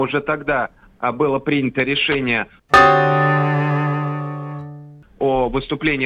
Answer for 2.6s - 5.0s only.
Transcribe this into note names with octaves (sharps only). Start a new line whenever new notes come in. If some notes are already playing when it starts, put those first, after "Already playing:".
D3 C4 F#4 G4 C#5 D#6 A6